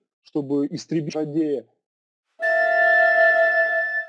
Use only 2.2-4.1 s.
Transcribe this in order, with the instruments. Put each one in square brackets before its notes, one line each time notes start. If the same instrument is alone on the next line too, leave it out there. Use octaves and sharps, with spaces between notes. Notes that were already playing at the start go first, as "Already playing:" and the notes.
[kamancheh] E5 F5 [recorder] A6